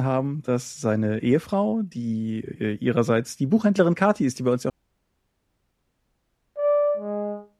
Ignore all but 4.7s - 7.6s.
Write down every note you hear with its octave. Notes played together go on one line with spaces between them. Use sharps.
D5
G#3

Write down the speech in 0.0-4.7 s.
haben, dass seine Ehefrau, die äh, ihrerseits die Buchhändlerin Kati ist, die bei uns ja